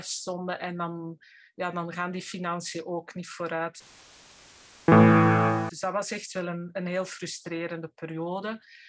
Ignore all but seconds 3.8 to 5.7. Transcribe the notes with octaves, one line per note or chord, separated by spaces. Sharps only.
A2 E3